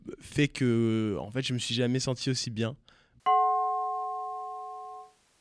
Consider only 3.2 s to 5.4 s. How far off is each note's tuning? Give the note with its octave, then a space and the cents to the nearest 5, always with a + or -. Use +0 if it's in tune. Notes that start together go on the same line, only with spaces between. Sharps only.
A4 -45 F#5 +0 C6 +30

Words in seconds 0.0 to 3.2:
fait que en fait, je me suis jamais senti aussi bien